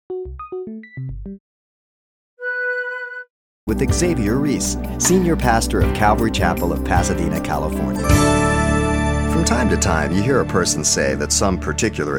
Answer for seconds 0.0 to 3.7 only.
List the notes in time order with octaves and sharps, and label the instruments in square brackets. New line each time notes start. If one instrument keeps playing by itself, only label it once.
[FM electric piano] F#4
C2
D#6
F#4
A3
B6
C3
G1
G3
[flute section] B4 F#6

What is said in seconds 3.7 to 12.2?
with Xavier Ries, Senior Pastor of Calvary Chapel of Pasadena, California. From time to time, you hear a person say that some particular